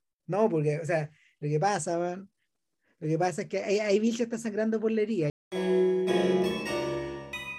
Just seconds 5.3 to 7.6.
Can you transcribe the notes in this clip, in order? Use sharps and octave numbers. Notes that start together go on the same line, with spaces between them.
E3 F#3
F#2 C#3 E3 F3 G#3 A3
D#2 A5 C#6
C#2 D4 F#5 A#5
B5 D#6